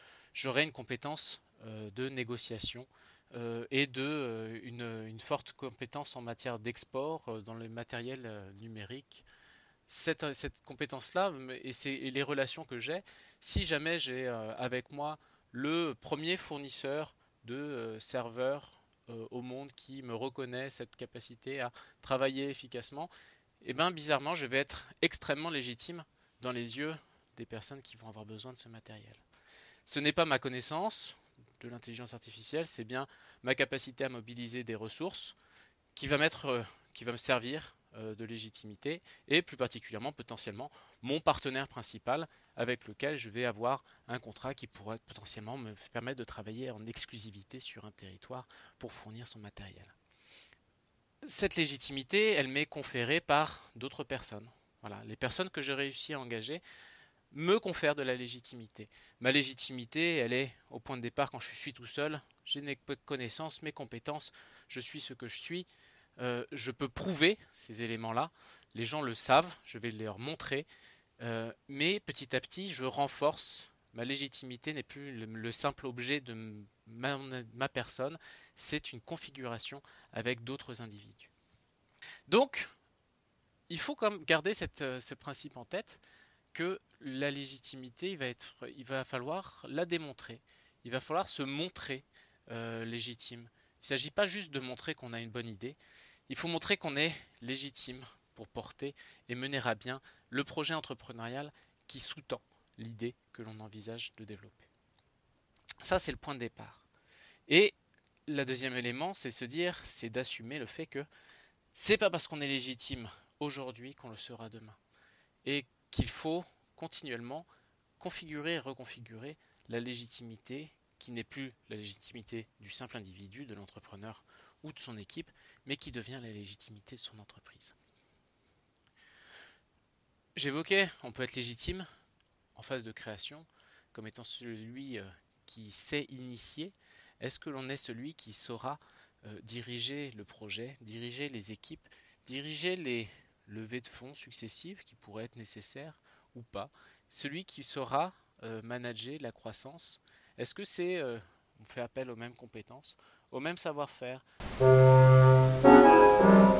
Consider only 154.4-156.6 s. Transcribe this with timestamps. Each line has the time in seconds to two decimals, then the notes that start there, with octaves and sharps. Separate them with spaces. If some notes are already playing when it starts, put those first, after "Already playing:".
154.61 C3
155.64 C#3 F#3 B3 C#4 D4 F#4
155.84 G#2 E4 G#5
156.18 F#2 C3 F3 G3 G#3